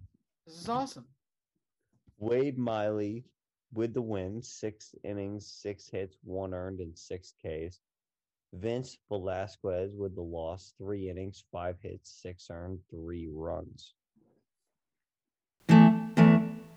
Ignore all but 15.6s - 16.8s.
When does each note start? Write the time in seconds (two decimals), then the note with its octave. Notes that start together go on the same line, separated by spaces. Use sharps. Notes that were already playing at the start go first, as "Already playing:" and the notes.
15.69 E2 E3 A3
16.17 E2 E3 A3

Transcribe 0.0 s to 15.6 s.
This is awesome. Wade Miley with the win, six innings, six hits, one earned, and six Ks. Vince Velasquez with the loss, three innings, five hits, six earned, three runs.